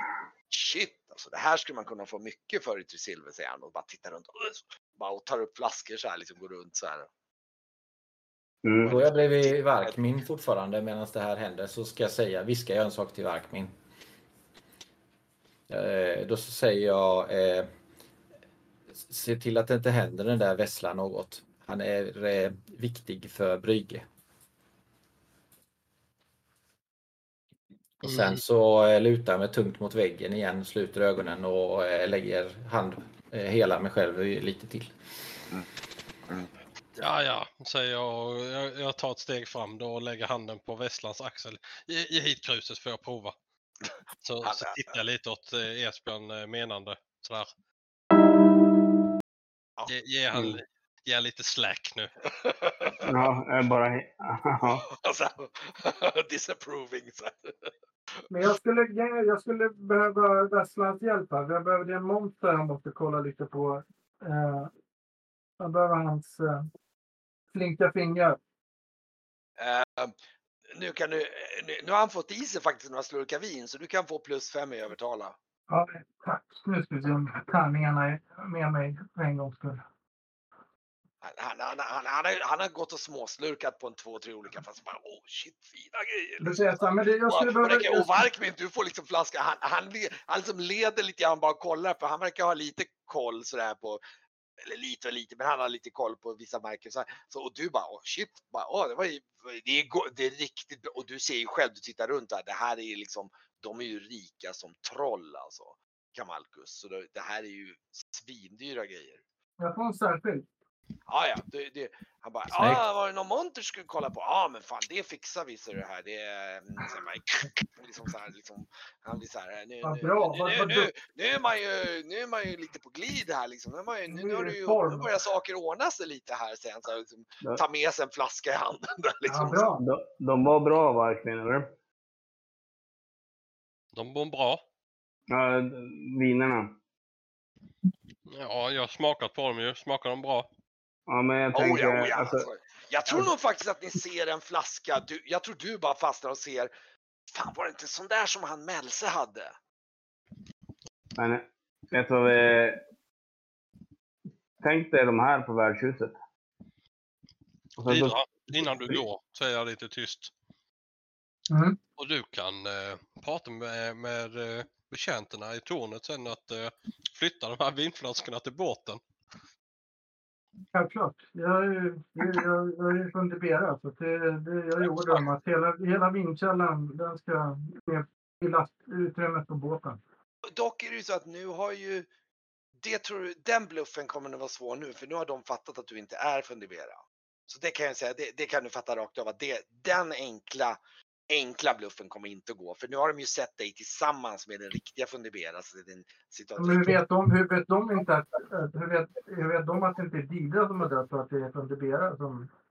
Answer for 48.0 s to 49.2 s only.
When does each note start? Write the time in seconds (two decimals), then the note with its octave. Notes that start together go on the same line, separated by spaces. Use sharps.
48.11 G3 D#4 E4 E5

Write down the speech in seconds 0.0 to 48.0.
shit alltså, det här skulle man kunna få mycket för i Trisilver säger han och bara tittar runt och, bara, och tar upp flaskor så här, liksom går runt så här. Mm. Går jag bredvid Varkmin fortfarande medan det här händer så ska jag säga, viskar jag en sak till Varkmin. Eh, då säger jag eh, Se till att det inte händer den där Vessla något. Han är eh, viktig för Brygge. Och sen så eh, lutar jag mig tungt mot väggen igen, sluter ögonen och eh, lägger hand eh, hela mig själv lite till. Ja, ja, säger jag och jag, jag tar ett steg fram då och lägger handen på Vesslans axel. Ge, ge hit kruset får jag prova. Så, Han- så tittar jag lite åt eh, Esbjörn eh, menande. Sådär.